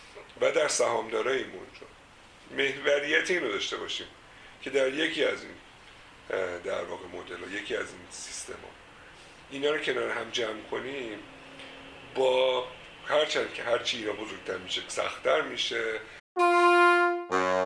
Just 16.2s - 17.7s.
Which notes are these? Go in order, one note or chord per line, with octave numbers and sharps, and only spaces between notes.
F4
F#2